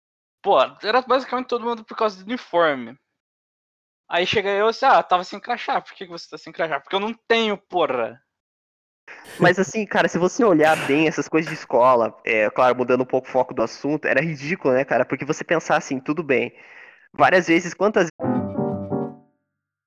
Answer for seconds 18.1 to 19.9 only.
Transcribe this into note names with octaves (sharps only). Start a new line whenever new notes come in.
B2 G#3 C4 E4
G2
D3 G3 A#3 C#4
G2
D3 G3 A#3 C#4